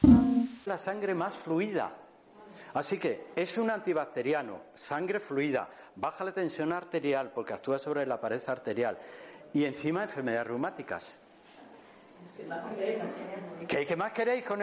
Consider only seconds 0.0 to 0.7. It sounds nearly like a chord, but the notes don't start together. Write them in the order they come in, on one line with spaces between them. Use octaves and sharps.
D4 C4 A#3